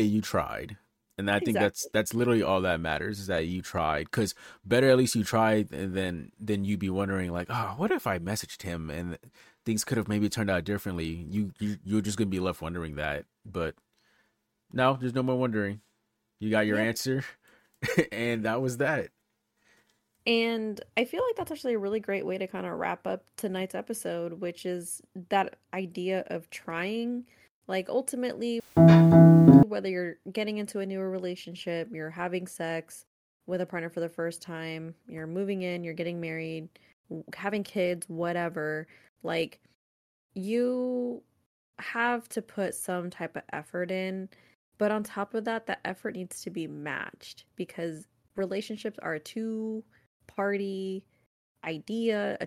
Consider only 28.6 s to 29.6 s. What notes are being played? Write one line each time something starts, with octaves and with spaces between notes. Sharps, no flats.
E3
E3
C#3